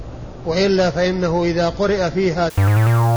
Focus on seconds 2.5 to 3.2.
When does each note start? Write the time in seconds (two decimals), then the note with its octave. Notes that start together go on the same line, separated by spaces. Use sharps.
2.58 G2
2.68 G#2
2.77 A2
2.87 A#2